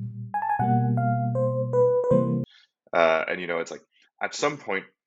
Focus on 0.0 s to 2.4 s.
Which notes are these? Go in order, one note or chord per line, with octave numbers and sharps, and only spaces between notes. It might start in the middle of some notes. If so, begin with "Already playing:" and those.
Already playing: A#2 G3
G#5
A5
G#5
B2 G3 A#3 F#5
F5
C5
B4
B4
C3 E3 G3 A#3 C5